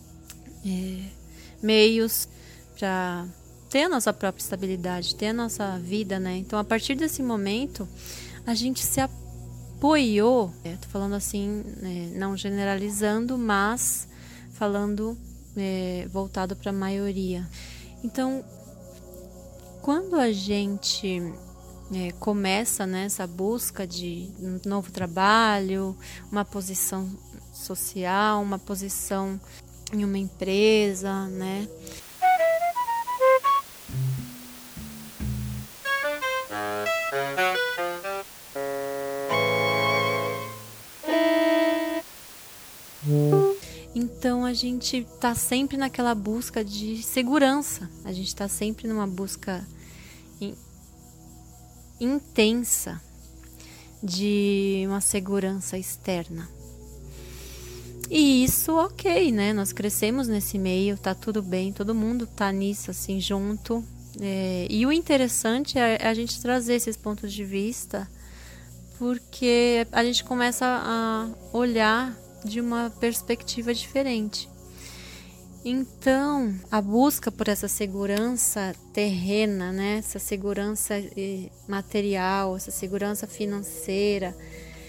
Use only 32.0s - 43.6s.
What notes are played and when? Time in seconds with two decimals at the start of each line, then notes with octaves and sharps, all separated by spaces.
32.22 F#5
32.38 E5
32.60 F5
32.75 B5
32.87 A#5
33.07 B5
33.19 C5
33.44 C#6
33.89 C3 C#4
34.18 B3
34.77 D2
35.20 C#2 B2
35.85 C#5
36.03 D4
36.22 C5
36.49 G#2
36.86 E5
37.12 C#3
37.37 F#3
37.55 B4
37.77 F3
38.04 G3
38.56 C#3
39.30 A2 E3 C5 C#6
41.04 D#4 E4
43.02 D3
43.32 G4